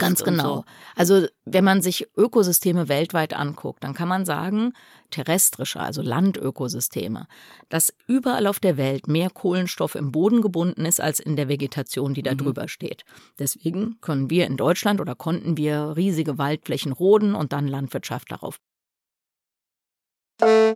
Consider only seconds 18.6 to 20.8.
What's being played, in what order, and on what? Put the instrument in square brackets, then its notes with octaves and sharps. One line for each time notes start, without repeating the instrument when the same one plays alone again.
[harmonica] A3 [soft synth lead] A4 [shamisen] F5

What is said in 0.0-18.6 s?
Ganz genau. So. Also wenn man sich Ökosysteme weltweit anguckt, dann kann man sagen, terrestrische, also Landökosysteme, dass überall auf der Welt mehr Kohlenstoff im Boden gebunden ist als in der Vegetation, die da mhm. drüber steht. Deswegen können wir in Deutschland oder konnten wir riesige Waldflächen roden und dann Landwirtschaft darauf